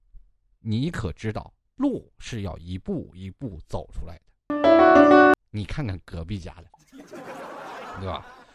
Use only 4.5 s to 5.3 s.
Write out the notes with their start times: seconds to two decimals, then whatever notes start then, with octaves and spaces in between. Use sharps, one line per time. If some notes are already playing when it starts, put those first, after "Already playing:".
Already playing: D4
4.64 E4
4.79 F#4
4.95 D4
5.11 F#4